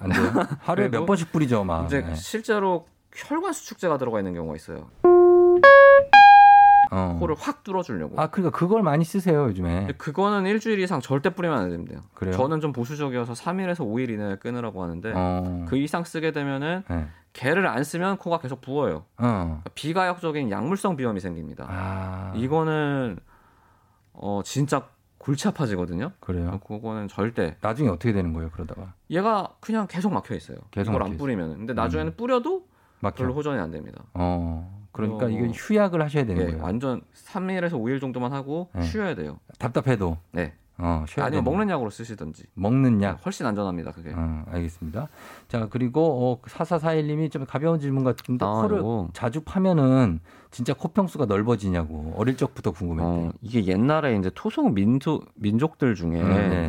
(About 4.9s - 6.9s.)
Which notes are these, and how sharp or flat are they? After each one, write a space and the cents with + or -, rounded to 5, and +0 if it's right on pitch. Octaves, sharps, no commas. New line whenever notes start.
F4 +20
C#5 +0
G#5 -40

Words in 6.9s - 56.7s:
어. 코를 확 뚫어주려고. 아, 그러니까 그걸 많이 쓰세요, 요즘에. 그거는 일주일 이상 절대 뿌리면 안 됩니다. 그래요? 저는 좀 보수적이어서 3일에서 5일 이내에 끊으라고 하는데 어. 그 이상 쓰게 되면은 네. 개를 안 쓰면 코가 계속 부어요. 어. 비가역적인 약물성 비염이 생깁니다. 아. 이거는 어 진짜 골치 아파지거든요. 그래요? 그거는 절대 나중에 어떻게 되는 거예요, 그러다가? 얘가 그냥 계속 막혀 있어요. 계속 이걸 막혀 안 있어요. 음. 뿌리면. 근데 나중에는 뿌려도 막혀. 별로 호전이 안 됩니다. 어. 그러니까 어. 이거 휴약을 하셔야 되는 예, 거예요. 완전 3일에서 5일 정도만 하고 네. 쉬어야 돼요. 답답해도. 네. 어, 쉬어야 아니면 먹는 약으로 쓰시든지. 먹는 약. 훨씬 안전합니다, 그게. 어, 알겠습니다. 자, 그리고, 어, 4441님이 좀 가벼운 질문 같은데, 아, 코를 요거. 자주 파면은 진짜 코평수가 넓어지냐고, 어릴 적부터 궁금했대요. 어, 이게 옛날에 이제 토속 민족 민족들 중에 음, 네.